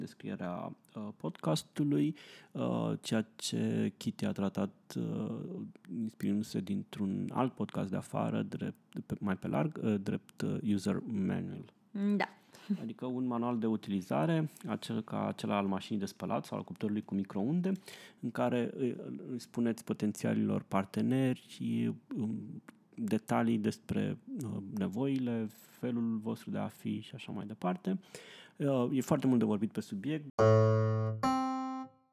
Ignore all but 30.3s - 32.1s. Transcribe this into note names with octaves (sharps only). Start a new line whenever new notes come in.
A2
C4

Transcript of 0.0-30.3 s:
descrierea uh, podcastului, uh, ceea ce Kitty a tratat uh, inspirându-se dintr-un alt podcast de afară, drept, mai pe larg, drept user manual. Da. Adică un manual de utilizare, acel ca acela al mașinii de spălat sau al cuptorului cu microunde, în care îi spuneți potențialilor parteneri um, detalii despre uh, nevoile, felul vostru de a fi și așa mai departe. Uh, e foarte mult de vorbit pe subiect,